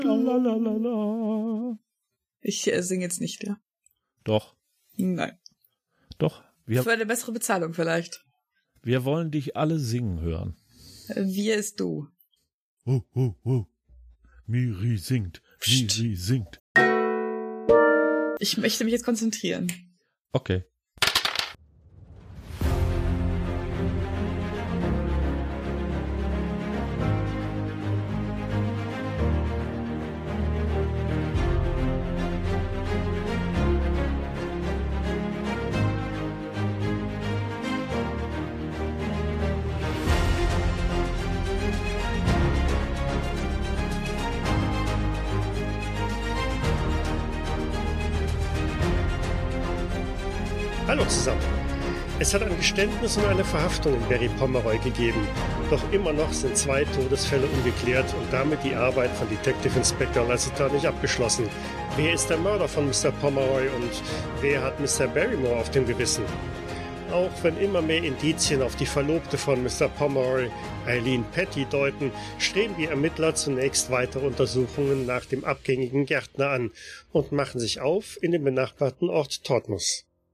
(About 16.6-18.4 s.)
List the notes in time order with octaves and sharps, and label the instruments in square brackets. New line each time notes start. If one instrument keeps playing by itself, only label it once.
[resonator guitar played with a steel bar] A3 F#4 B4 [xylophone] A#6
[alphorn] D#4 [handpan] A#4 D5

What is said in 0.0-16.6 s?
Lalalala. Ich äh, singe jetzt nicht, ja. Doch, Nein. doch. Wir, Für eine bessere Bezahlung vielleicht. wir wollen dich alle singen hören. Wir ist du. Oh, oh, oh. Miri singt. Miri singt.